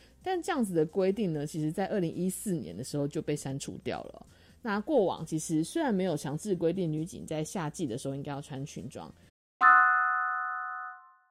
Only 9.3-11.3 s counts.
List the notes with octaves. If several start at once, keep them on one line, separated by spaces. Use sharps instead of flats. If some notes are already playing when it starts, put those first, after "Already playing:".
F#5 C6 D#6 E6 F#6 A6